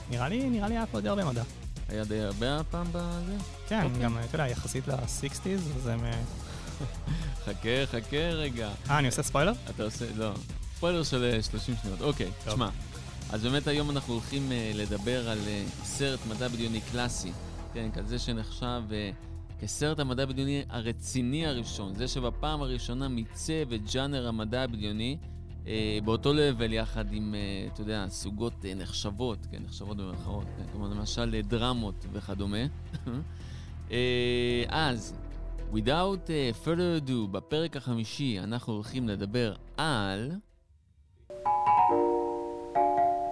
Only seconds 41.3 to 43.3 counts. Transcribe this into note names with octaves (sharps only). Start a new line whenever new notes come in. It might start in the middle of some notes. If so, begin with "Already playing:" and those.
Already playing: F#4 D5
G#5 B5
G#5 B5
F#5 A#5
D4 F4 A#4 D5
D4 F#4 D5 F5 G#5
F5